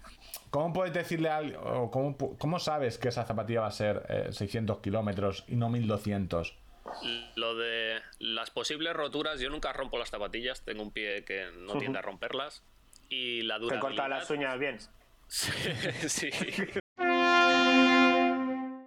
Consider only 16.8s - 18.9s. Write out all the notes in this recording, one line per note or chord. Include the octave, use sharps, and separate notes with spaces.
C4 F4